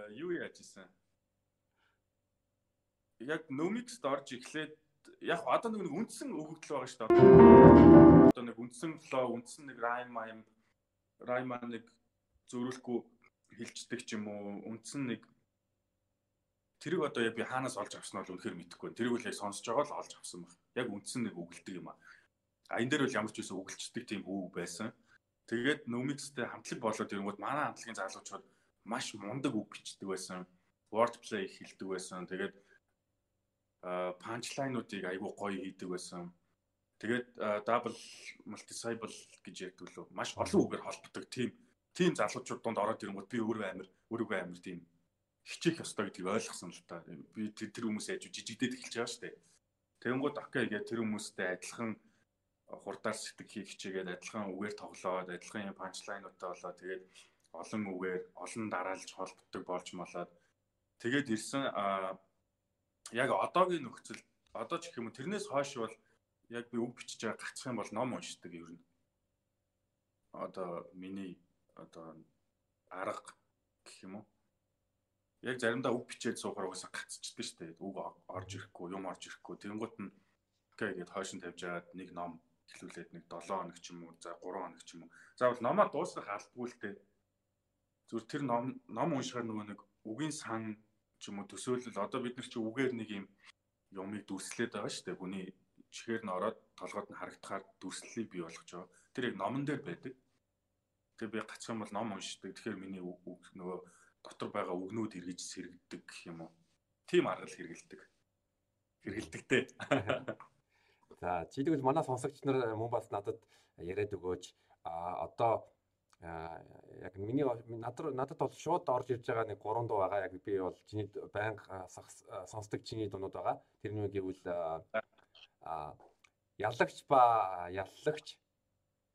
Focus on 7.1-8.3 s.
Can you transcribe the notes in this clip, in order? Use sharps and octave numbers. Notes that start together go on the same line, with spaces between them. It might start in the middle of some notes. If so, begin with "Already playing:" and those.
Already playing: F4
C3 G3
E2
A#3
C3 G3 C4
E2 D4
C3
E3
E2 D4
C3 E3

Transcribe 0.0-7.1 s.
юу яаж исэн? яг Numix-д орж эхлээд яг одоо нэг үндсэн өгөгдөл байгаа шүү дээ.